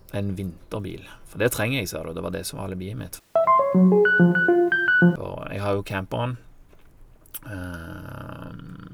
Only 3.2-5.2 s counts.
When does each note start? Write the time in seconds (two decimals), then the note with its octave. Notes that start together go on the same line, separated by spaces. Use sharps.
3.36 E5
3.47 C6
3.59 C#5
3.75 F#3
3.92 G#4
4.05 F#6
4.20 F3
4.35 F#6
4.48 F4
4.72 G6
4.88 F#6
5.02 F3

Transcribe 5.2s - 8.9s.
For jeg har jo camperen. Uh,